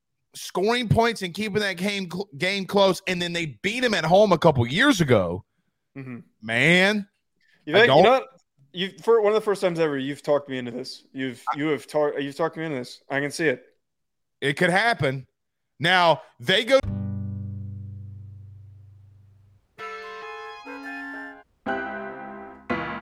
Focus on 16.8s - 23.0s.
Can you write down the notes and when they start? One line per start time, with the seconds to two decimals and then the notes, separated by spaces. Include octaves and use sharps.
16.83 G2 B2
19.79 G3 A4 B4 F5 E6
20.03 C6
20.22 G#4 A4 G#5
20.66 C#4 A4 B4 C5
20.84 F5 G5 A6
21.13 G#3 F5 G5
21.66 C#2 C4 E4 G4 F#6
22.70 C#2 A#2 E3 F4 C#6 B6